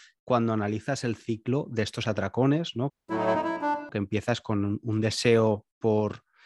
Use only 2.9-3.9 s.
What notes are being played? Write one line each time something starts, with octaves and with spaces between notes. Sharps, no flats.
A2 F#3 A3 E4
D#4
E4
D#4
E4
D4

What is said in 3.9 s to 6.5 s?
que empiezas con un, deseo por,